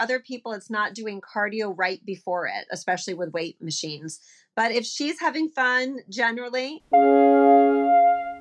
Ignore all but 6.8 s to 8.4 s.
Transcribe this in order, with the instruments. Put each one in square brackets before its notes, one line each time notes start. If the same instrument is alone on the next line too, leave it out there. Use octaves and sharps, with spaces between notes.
[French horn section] C#4 G#4 [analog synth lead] F5